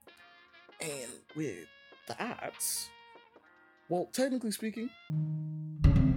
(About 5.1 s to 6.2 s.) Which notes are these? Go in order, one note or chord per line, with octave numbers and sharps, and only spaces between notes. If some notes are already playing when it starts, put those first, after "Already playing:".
Already playing: D#3
C#3
C3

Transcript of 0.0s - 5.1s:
And with that, well, technically speaking,